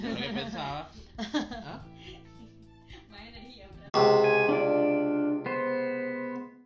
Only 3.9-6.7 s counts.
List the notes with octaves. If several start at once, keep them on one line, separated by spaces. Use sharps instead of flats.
C#2 C3
G#5
D4 F4 D5
B3 C5